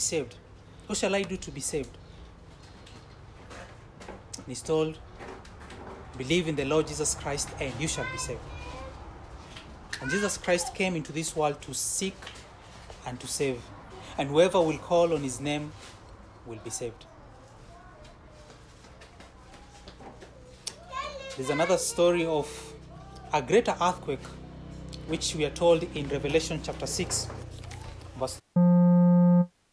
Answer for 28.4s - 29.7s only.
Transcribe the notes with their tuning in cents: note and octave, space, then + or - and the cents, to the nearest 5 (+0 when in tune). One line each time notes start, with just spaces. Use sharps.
F3 +15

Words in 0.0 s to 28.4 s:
saved? What shall I do to be saved? And he's told, Believe in the Lord Jesus Christ and you shall be saved. And Jesus Christ came into this world to seek and to save. And whoever will call on his name will be saved. There's another story of a greater earthquake, which we are told in Revelation chapter 6, verse